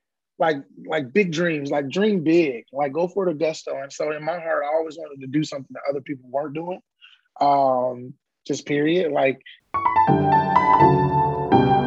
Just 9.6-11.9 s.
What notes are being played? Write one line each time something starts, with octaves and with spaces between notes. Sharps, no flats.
C#6
B5
A5
F#2 D3 G3 G5
A5
B5
B5
D2 C#3 F#3 A5
C#2 B2 G3 G5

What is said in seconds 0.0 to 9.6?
like, like big dreams, like dream big, like go for the gusto. And so in my heart, I always wanted to do something that other people weren't doing. Um, just period. Like,